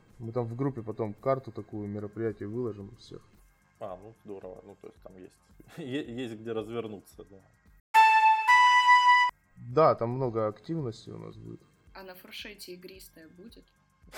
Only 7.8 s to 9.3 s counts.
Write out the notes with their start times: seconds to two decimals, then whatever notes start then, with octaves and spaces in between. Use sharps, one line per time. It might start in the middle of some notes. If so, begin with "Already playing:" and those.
7.94 A5
8.48 B5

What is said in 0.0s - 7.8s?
Мы там в группе потом карту такую мероприятие выложим всех. А, ну здорово. Ну, то есть там есть, есть где развернуться, да.